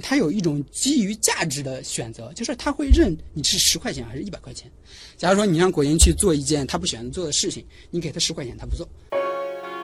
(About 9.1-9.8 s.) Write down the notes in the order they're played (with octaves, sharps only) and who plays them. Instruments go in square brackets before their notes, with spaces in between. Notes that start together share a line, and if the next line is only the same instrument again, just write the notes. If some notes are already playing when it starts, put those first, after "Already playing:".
[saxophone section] C#3 F#3 C#4 F4 [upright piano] C#5
[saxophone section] C#3 F#3 C#4 F4